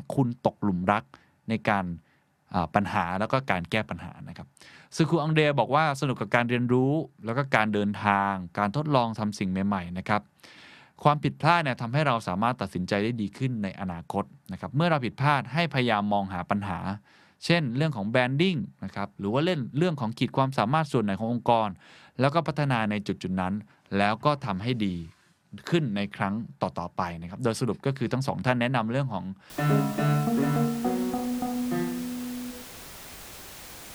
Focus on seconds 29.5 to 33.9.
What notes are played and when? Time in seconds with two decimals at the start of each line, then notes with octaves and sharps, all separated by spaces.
29.58 D3
29.69 C#3 G#3
29.98 D3 A3
30.27 A#3
30.37 C#3
30.42 D3
30.56 A#3
30.84 F#3 B3
31.14 B3
31.42 B3
31.71 F3